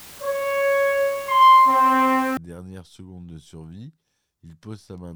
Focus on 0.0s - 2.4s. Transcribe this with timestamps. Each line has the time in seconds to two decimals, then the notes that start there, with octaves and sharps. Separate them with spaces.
0.22 C#5
1.29 C6
1.67 C4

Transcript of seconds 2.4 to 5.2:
dernières secondes de survie, il pose sa main